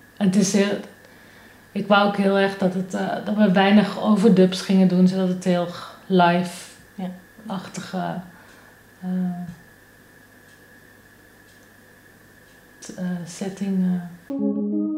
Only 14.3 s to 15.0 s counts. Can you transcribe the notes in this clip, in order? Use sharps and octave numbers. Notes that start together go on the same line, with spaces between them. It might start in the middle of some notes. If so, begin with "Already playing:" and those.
Already playing: C#4
G#3
G#3
D#4